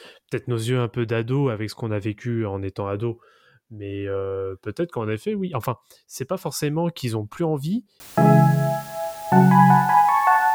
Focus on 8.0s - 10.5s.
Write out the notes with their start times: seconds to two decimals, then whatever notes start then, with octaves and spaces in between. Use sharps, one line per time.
8.17 C#3 E3 G#3 E5 G#5
9.32 C#3 F#3 F#5 A5
9.51 G#5 B5
9.70 F#5 A5
9.89 G#5 B5
10.09 A5 C#6
10.27 F#5 A5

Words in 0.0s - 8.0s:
peut-être nos yeux un peu d'ado, avec ce qu'on a vécu en étant ado. Mais euh, peut-être qu'en effet, oui. Enfin, c'est pas forcément qu'ils ont plus envie,